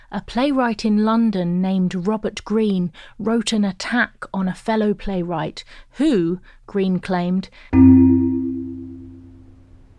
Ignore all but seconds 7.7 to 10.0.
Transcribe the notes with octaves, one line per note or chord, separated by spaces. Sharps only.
F#2 C4 E4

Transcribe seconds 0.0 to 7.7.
a playwright in London named Robert Greene wrote an attack on a fellow playwright who, Greene claimed,